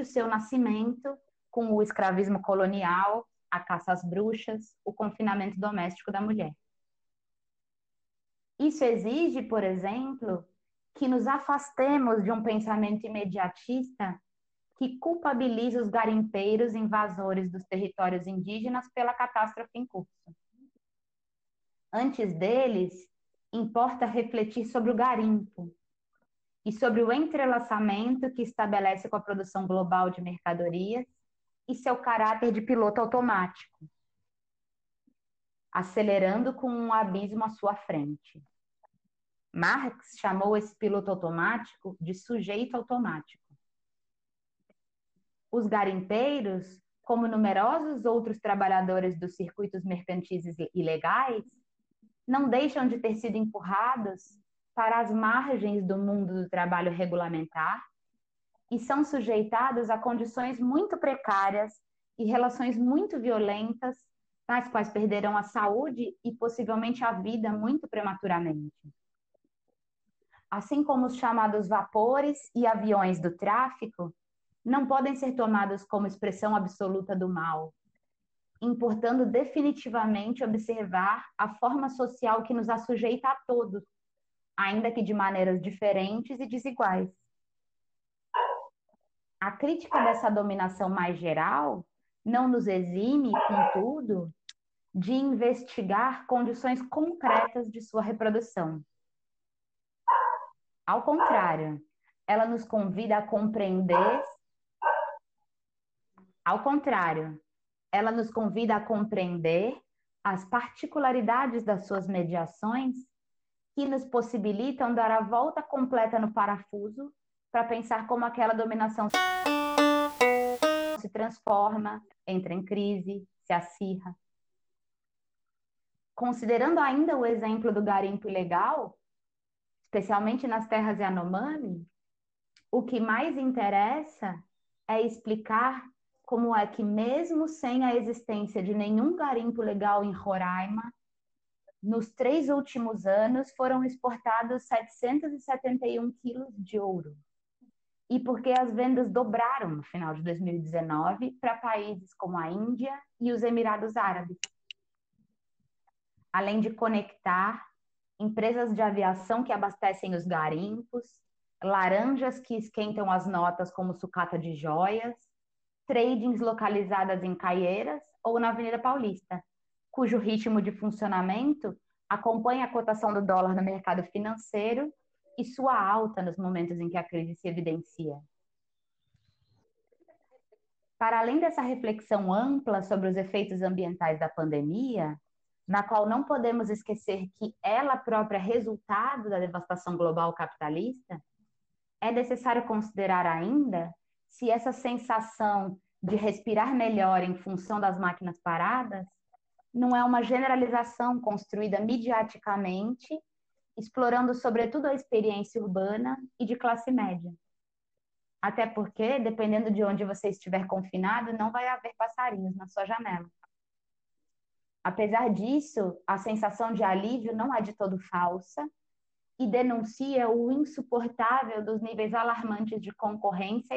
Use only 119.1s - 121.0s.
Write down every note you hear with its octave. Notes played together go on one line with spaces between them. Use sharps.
F#4
D4
D4
B3
D#4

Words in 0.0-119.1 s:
o seu nascimento com o escravismo colonial, a caça às bruxas, o confinamento doméstico da mulher. Isso exige, por exemplo, que nos afastemos de um pensamento imediatista que culpabiliza os garimpeiros invasores dos territórios indígenas pela catástrofe em curso. Antes deles, importa refletir sobre o garimpo e sobre o entrelaçamento que estabelece com a produção global de mercadorias e seu caráter de piloto automático, acelerando com um abismo à sua frente. Marx chamou esse piloto automático de sujeito automático. Os garimpeiros, como numerosos outros trabalhadores dos circuitos mercantis ilegais, não deixam de ter sido empurrados para as margens do mundo do trabalho regulamentar e são sujeitados a condições muito precárias e relações muito violentas, nas quais perderão a saúde e possivelmente a vida muito prematuramente. Assim como os chamados vapores e aviões do tráfico, não podem ser tomados como expressão absoluta do mal, importando definitivamente observar a forma social que nos assujeita a todos, ainda que de maneiras diferentes e desiguais a crítica dessa dominação mais geral não nos exime, contudo, de investigar condições concretas de sua reprodução. Ao contrário, ela nos convida a compreender. Ao contrário, ela nos convida a compreender as particularidades das suas mediações que nos possibilitam dar a volta completa no parafuso para pensar como aquela dominação